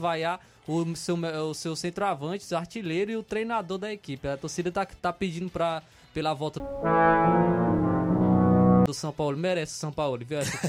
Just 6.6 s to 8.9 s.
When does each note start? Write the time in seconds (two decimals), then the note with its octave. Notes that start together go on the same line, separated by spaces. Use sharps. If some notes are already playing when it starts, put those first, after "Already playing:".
Already playing: C#4
6.82 E3 A3
7.24 A#2 F3
7.53 A#2
7.67 G#2
7.80 C3
8.09 F#2 B2
8.51 F#3